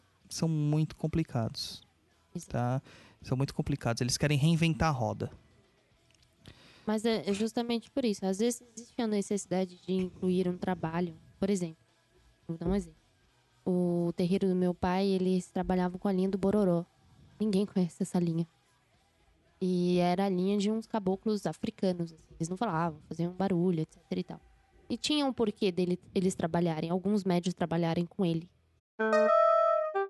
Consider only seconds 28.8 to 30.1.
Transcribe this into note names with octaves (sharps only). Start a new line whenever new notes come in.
A3
D#5
E5
G4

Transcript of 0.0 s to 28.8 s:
são muito complicados. Tá? São muito complicados. Eles querem reinventar a roda. Mas é é justamente por isso. Às vezes existe a necessidade de incluir um trabalho. Por exemplo, vou dar um exemplo. O terreiro do meu pai, eles trabalhavam com a linha do Bororó. Ninguém conhece essa linha. E era a linha de uns caboclos africanos. assim. Eles não falavam, faziam barulho, etc e tal. E tinha um porquê dele, eles trabalharem, alguns médios trabalharem com ele.